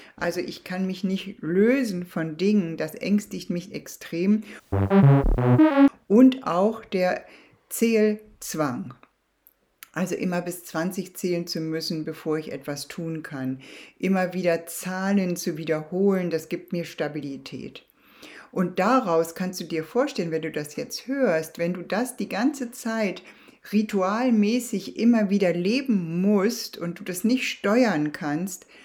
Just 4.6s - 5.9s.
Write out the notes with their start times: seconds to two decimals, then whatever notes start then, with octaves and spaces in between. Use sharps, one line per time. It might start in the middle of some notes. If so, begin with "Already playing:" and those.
4.72 G2
4.90 G3
5.03 C#3
5.24 D1
5.37 B2
5.58 D#4
5.70 C#4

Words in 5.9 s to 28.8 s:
Und auch der Zählzwang. Also immer bis 20 zählen zu müssen, bevor ich etwas tun kann. Immer wieder Zahlen zu wiederholen, das gibt mir Stabilität. Und daraus kannst du dir vorstellen, wenn du das jetzt hörst, wenn du das die ganze Zeit ritualmäßig immer wieder leben musst und du das nicht steuern kannst,